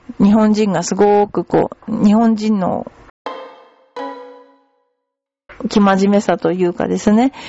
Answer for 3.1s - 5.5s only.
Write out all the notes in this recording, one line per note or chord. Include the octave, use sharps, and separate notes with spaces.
C5
C#4 B4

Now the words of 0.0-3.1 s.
日本人がすごくこう、日本人の